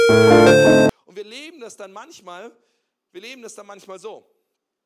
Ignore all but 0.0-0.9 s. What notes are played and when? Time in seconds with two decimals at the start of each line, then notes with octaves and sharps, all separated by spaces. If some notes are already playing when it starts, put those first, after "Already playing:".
Already playing: A#4
0.09 A2
0.27 A3 D4 F4
0.46 D3 C5
0.64 A3 C4 D#4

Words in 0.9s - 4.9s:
Und wir leben das dann manchmal, wir leben das dann manchmal so.